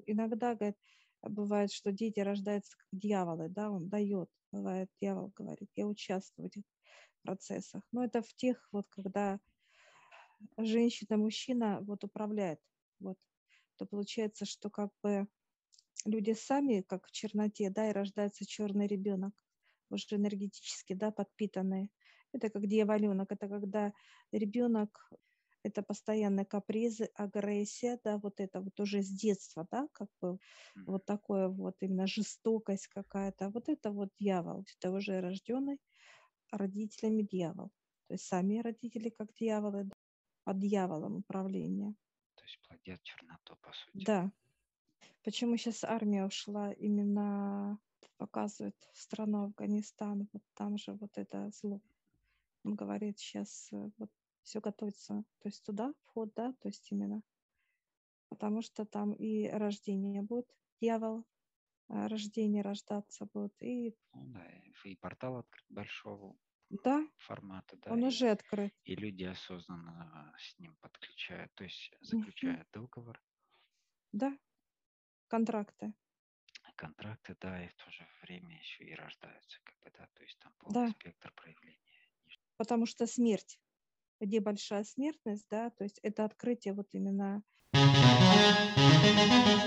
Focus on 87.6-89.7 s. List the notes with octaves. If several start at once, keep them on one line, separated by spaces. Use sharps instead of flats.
C#3
C#3
B2
F#3
G#3
C#3
D#3
G#3
G#3
B3
G#3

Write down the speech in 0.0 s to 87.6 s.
иногда, говорит, бывает, что дети рождаются как дьяволы, да, он дает. Бывает, дьявол говорит, я участвую в этих процессах. Но это в тех, вот, когда женщина, мужчина вот управляет, вот, то получается, что как бы люди сами, как в черноте, да, и рождается черный ребенок, уже энергетически, да, подпитанный. Это как дьяволенок, это когда ребенок, это постоянные капризы, агрессия, да, вот это вот уже с детства, да, как бы вот такое вот именно жестокость какая-то, вот это вот дьявол, это уже рожденный родителями дьявол. То есть сами родители как дьяволы, да, под дьяволом управления. То есть плодят черноту, по сути. Да. Почему сейчас армия ушла? Именно показывает страну Афганистан, вот там же вот это зло. Он говорит, сейчас э, вот все готовится, то есть туда вход, да, то есть именно, потому что там и рождение будет, дьявол, а, рождение рождаться будет, и... Ну, да, и портал открыт большого да, формата, да. Он и, уже открыт. И люди осознанно с ним подключают, то есть заключают угу. договор. Да, контракты. Контракты, да, и в то же время еще и рождаются, как бы, да, то есть там полный да. спектр проявления. Потому что смерть, где большая смертность, да, то есть это открытие, вот именно